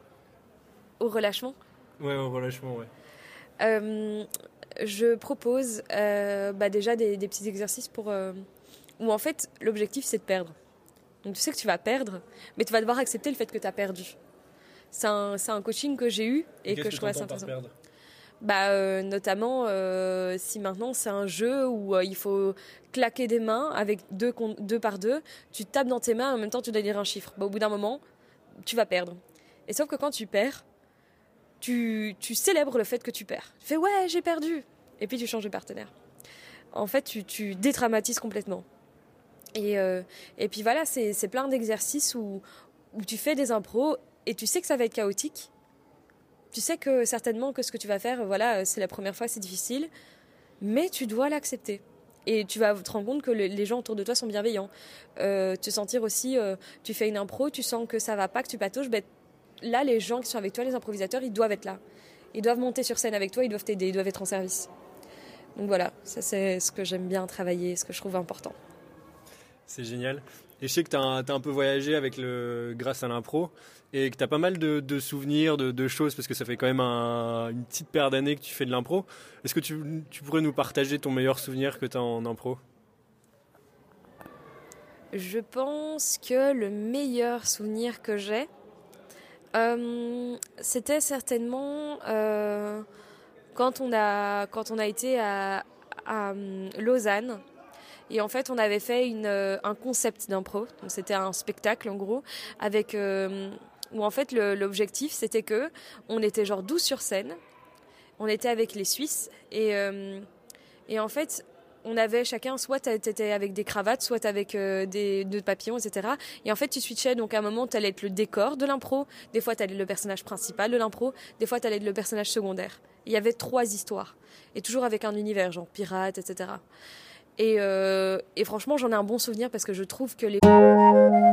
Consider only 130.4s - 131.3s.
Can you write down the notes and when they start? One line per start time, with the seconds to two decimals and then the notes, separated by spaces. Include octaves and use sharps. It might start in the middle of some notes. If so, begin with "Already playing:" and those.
130.43 G#3 A#5
130.60 C5
130.76 A#5
130.93 C5
131.09 F5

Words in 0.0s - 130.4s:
Au relâchement? Ouais, au relâchement, ouais. Euh, je propose euh, bah déjà des, petits exercices pour euh, où en fait l'objectif c'est de perdre. Donc tu sais que tu vas perdre, mais tu vas devoir accepter le fait que tu as perdu. C'est un, un, coaching que j'ai eu et, que, je trouve assez intéressant. Perdre? Bah notamment si maintenant c'est un jeu où il faut claquer des mains avec deux deux par deux, tu tapes dans tes mains en même temps tu dois dire un chiffre. Bah, au bout d'un moment, tu vas perdre. Et sauf que quand tu perds, tu, tu célèbres le fait que tu perds. Tu fais ouais, j'ai perdu. Et puis tu changes de partenaire. En fait, tu, tu dédramatises complètement. Et, euh, et puis voilà, c'est plein d'exercices où, où tu fais des impros et tu sais que ça va être chaotique. Tu sais que certainement que ce que tu vas faire, voilà, c'est la première fois, c'est difficile, mais tu dois l'accepter. Et tu vas te rendre compte que les gens autour de toi sont bienveillants. Euh, te sentir aussi, euh, tu fais une impro, tu sens que ça va pas, que tu patauges, ben, là, les gens qui sont avec toi, les improvisateurs, ils doivent être là. Ils doivent monter sur scène avec toi, ils doivent t'aider, ils doivent être en service. Donc voilà, ça c'est ce que j'aime bien travailler, ce que je trouve important. C'est génial. Et je sais que tu as, un peu voyagé avec le, grâce à l'impro et que tu as pas mal de, souvenirs, de, choses, parce que ça fait quand même une petite paire d'années que tu fais de l'impro. Est-ce que tu, pourrais nous partager ton meilleur souvenir que tu as en impro? Je pense que le meilleur souvenir que j'ai, euh, C'était certainement euh, quand on a quand on a été à, Lausanne. Et en fait, on avait fait une, euh, un concept d'impro. Donc c'était un spectacle en gros avec euh, où en fait l'objectif c'était que on était genre 12 sur scène. On était avec les Suisses et et en fait on avait chacun, soit t'étais avec des cravates, soit avec euh, des papillons, etc. Et en fait, tu switchais, donc à un moment, t'allais être le décor de l'impro, des fois t'allais être le personnage principal de l'impro, des fois t'allais être le personnage secondaire. Il y avait trois histoires, et toujours avec un univers, genre pirate, etc. Et, euh, et franchement, j'en ai un bon souvenir parce que je trouve que les